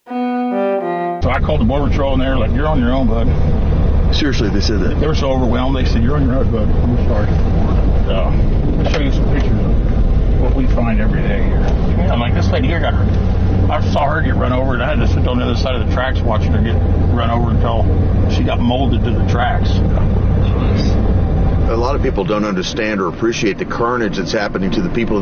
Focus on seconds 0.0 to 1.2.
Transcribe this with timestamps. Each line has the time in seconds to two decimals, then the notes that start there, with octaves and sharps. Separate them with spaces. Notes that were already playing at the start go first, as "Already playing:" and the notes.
0.08 B3
0.52 G3
0.82 F3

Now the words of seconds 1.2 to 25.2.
So I called the border patrol and they're like, you're on your own, bud. Seriously, they said that. They were so overwhelmed. They said, "You're on your own, bud. I'm sorry." So I'll show you some pictures of what we find every day here. I'm like, this lady here got her. I saw her get run over, and I had to sit on the other side of the tracks watching her get run over until she got molded to the tracks. A lot of people don't understand or appreciate the carnage that's happening to the people